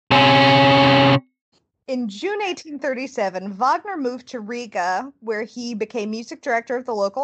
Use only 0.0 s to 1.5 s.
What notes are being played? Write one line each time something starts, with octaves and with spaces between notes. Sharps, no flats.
C3 C#4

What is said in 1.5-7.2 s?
In June 1837, Wagner moved to Riga, where he became music director of the local